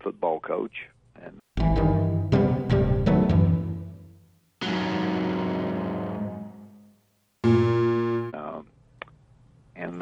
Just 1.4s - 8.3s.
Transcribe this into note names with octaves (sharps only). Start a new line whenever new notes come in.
G#1 E3
G2 D#3 E3
C3 G3 A3 B3
D1 G2 C3 G3
D#3 F#3 A3 B3
F#2 E3
G#2 F#3
A#2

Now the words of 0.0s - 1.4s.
football coach and.